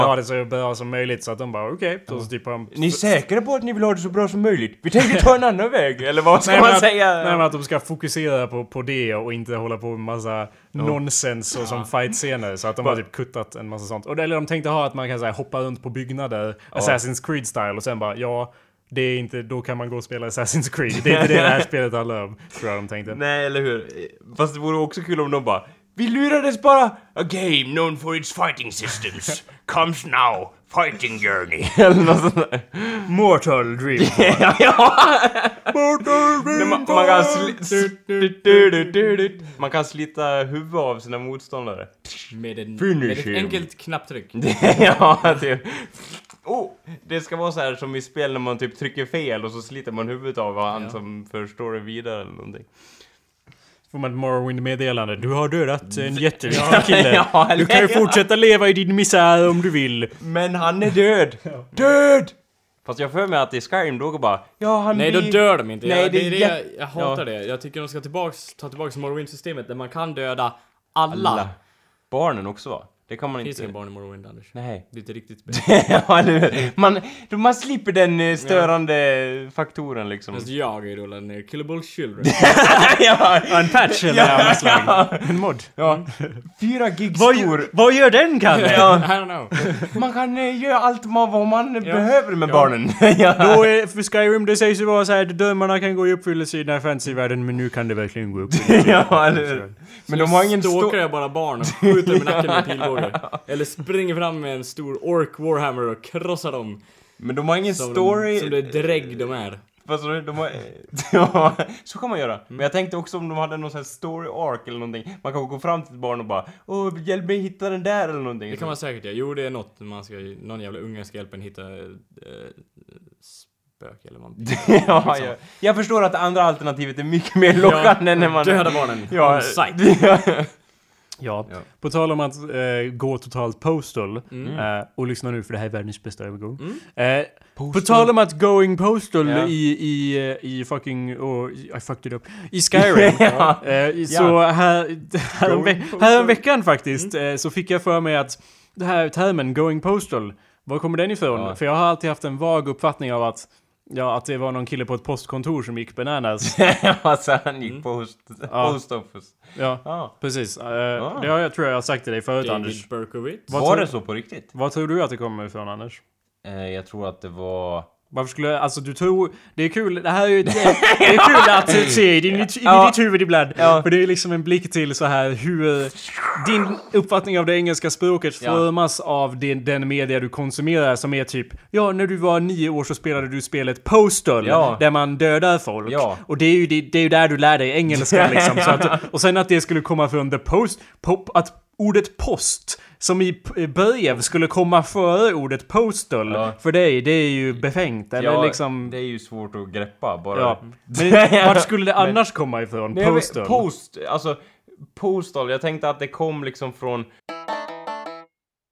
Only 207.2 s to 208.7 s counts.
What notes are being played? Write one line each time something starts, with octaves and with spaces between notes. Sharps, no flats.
E3 E4
A3 D4 D#4
E3
A3 D4
E3 E4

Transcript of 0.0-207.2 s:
ha det så bra som möjligt så att de bara okej. Så, så typ de- Ni är säkra på att ni vill ha det så bra som möjligt? Vi tänker ta en annan väg, eller vad ska Nej, man att, säga? nej men att de ska fokusera på, på det och inte hålla på med massa nonsens och som fight-scener. Så att de har typ kuttat en massa sånt. Och, eller de tänkte ha att man kan så här, hoppa runt på byggnader, Assassin's Creed-style och sen bara ja, det är inte, då kan man gå och spela Assassin's Creed. Det är inte det det här spelet handlar om. Tror jag de tänkte. Nej, eller hur? Fast det vore också kul om de bara Vi lurades bara! A game known for its fighting systems comes now Fighting Journey. Eller något sånt där. Mortal Dream. ja. Nej, man, man, kan sli- man kan slita huvudet av sina motståndare. Med, en, med ett enkelt knapptryck. ja, typ. Oh, det ska vara så här som i spel när man typ trycker fel och så sliter man huvudet av han Ja. som för storyn vidare eller någonting. Får man ett Morrowind-meddelande. Du har dödat en jätteviktig kille. Du kan ju fortsätta leva i din misär om du vill. Men han är död! Död! Fast jag för mig att i Skyrim då går bara Ja han Nej, då blir- dör de inte. Nej, jag, det det är det jag, jag hatar Ja. det. Jag tycker de ska tillbaks, ta tillbaks Morrowind-systemet där man kan döda alla. Alla. Barnen också va? Det kan man Det finns inte... inga barn i Morrowind, Anders. Nej. Det är inte riktigt spel. ja, eller hur? man, då man slipper den eh, störande faktoren liksom. Fast jag har ju rullat ner Killable Children. ja, En patch eller något slag. En mod. ja. Fyra gig Vad, stor. vad gör den Kalle? I don't know. Man kan eh, göra allt man, vad man behöver med barnen. ja. Då är, för Skyrim det sägs ju vara så här att drömmarna kan gå i uppfyllelse i den här fantasyvärlden men nu kan det verkligen gå uppfyllelse. ja, eller hur? Men de har ingen stor... jag bara barn och skjuter med nacken med pilbåge. Eller springer fram med en stor ork warhammer och krossar dem. Men de har ingen Som, story... som det drägg de är. Fast de de har... ja, så kan man göra. Men jag tänkte också om de hade någon sån här story arc eller någonting. Man kan gå fram till ett barn och bara Åh, hjälp mig hitta den där eller någonting. Det kan man säkert göra. Jo, det är något man ska... Någon jävla unge ska hjälpa en hitta... Eh, spöke eller någonting. ja, jag, jag förstår att det andra alternativet är mycket mer lockande när man... Döda barnen. Ja, On site. Ja. Ja. På tal om att eh, gå totalt postal. Eh, och lyssna nu för det här är världens bästa övergång. Eh, på tal om att going postal Ja. i, i, eh, i fucking... Oh, I fucked it up. I Skyrim. Ja. eh, så här, här, här veckan faktiskt eh, så fick jag för mig att det här termen going postal, var kommer den ifrån? Ja. För jag har alltid haft en vag uppfattning av att Ja, att det var någon kille på ett postkontor som gick bananas. alltså han gick på post, Ja. post office. Ja, Ja. precis. Eh, Det har jag, tror jag har sagt till dig förut, Anders. David Berkowitz. Vad Var tror- det så på riktigt? Vad tror du att det kommer ifrån, Anders? Eh, jag tror att det var... Varför skulle, alltså du tror, det är kul, det här är ju, det är kul att se i, din, i Ja. ditt huvud ibland. Ja. För det är liksom en blick till så här hur din uppfattning av det engelska språket Ja. formas av den, den media du konsumerar som är typ, ja när du var nio år så spelade du spelet Postal, Ja. där man dödar folk. Och det är ju det, det är ju där du lär dig engelska liksom. Att, och sen att det skulle komma från the post, pop, att ordet post, som i brev, skulle komma före ordet postal. Ja. För dig, det är ju befängt. Eller ja, liksom... Det är ju svårt att greppa bara. Ja. Men vart skulle det annars komma ifrån? Nej, Postal? Post, alltså postal. Jag tänkte att det kom liksom från